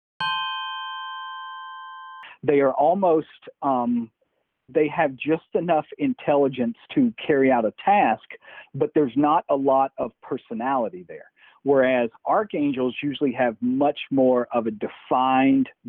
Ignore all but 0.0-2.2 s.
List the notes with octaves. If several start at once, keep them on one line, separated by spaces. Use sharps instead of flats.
A5 C6 G6 G7